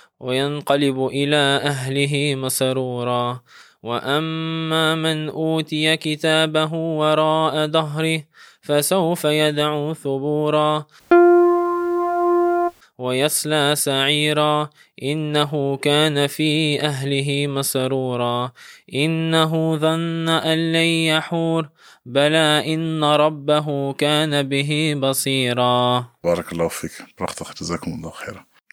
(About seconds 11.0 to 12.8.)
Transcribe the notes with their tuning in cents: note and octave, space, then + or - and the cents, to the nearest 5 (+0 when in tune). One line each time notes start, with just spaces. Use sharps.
F4 +0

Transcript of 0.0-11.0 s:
وينقلب إلى أهله مسرورا وأما من أوتي كتابه وراء ظهره فسوف يدعو ثبورا